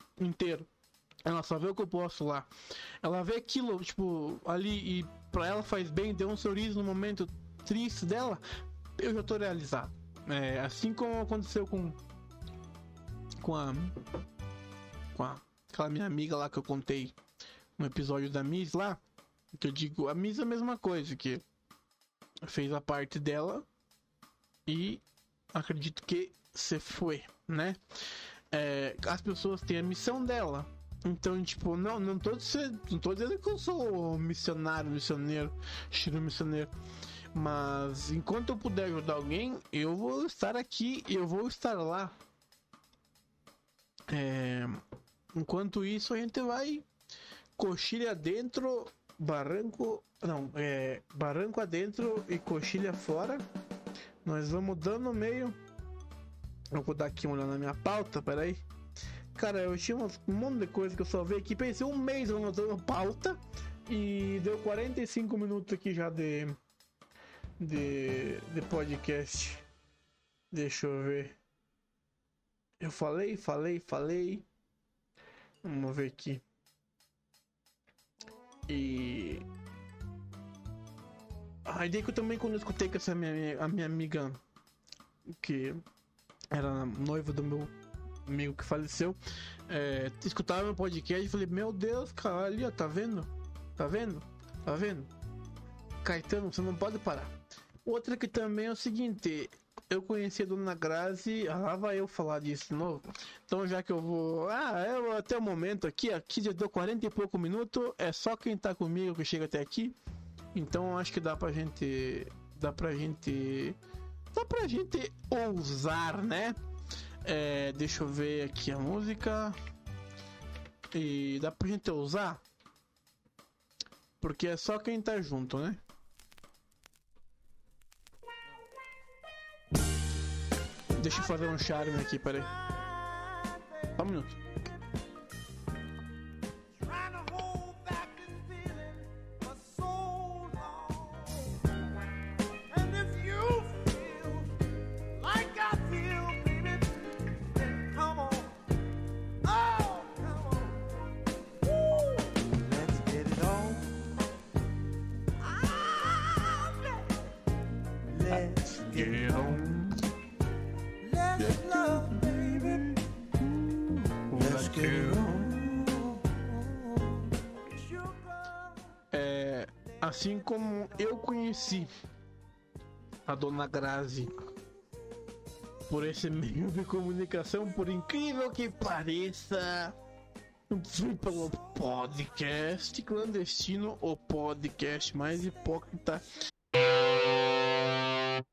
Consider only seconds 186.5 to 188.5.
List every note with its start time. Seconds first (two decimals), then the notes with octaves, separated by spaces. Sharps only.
186.74 C3 B4